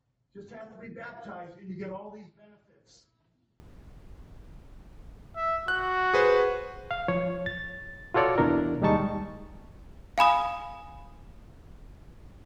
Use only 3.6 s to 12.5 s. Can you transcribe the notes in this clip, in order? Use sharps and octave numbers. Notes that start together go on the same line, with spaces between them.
E5
F#4 F#6
G#4 B4 C5
F5
F3 C#5
A6
F4 F#4 A4 C#5 D5
E2 B2 E3 D4 A#4
D#2 G3 G#3 D#4 A5 C#6
F5 G#5 B5 D#6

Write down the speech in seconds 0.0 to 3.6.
just has to be baptized and you get all these benefits.